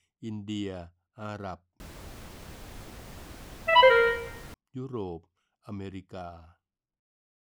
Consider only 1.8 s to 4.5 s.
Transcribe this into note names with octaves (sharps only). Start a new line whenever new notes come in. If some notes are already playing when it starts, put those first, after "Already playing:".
E5
B5
C5
A#4